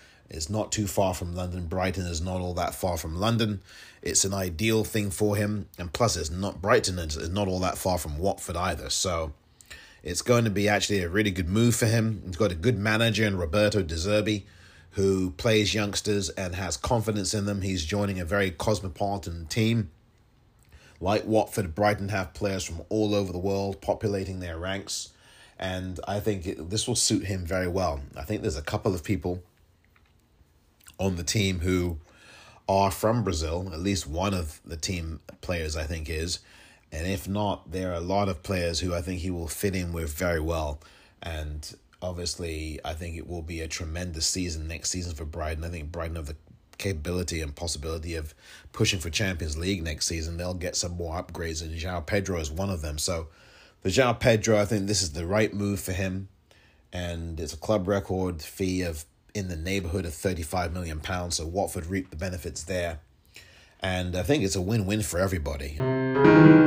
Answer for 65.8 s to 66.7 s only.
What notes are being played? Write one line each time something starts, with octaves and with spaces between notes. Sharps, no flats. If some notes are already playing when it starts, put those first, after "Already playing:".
Already playing: C3
C#3
D#3
E3
D#3